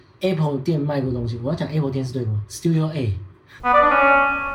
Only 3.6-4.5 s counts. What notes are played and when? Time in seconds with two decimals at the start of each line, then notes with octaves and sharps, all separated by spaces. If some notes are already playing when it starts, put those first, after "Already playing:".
3.64 B3
3.73 D5
3.82 D4
3.91 C#4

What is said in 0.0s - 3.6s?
Apple 店卖过东西？我要讲 Apple 店是对的吗？Studio A，